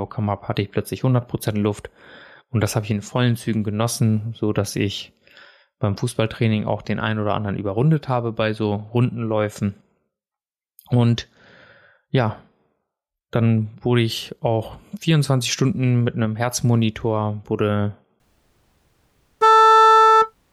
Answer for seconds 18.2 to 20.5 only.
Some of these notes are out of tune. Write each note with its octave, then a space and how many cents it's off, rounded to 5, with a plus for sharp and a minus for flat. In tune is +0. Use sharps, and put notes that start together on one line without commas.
A4 +10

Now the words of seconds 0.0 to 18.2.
bekommen habe, hatte ich plötzlich 100 Prozent Luft. Und das habe ich in vollen Zügen genossen, so dass ich beim Fußballtraining auch den einen oder anderen überrundet habe bei so Rundenläufen. Und ja, dann wurde ich auch 24 Stunden mit einem Herzmonitor, wurde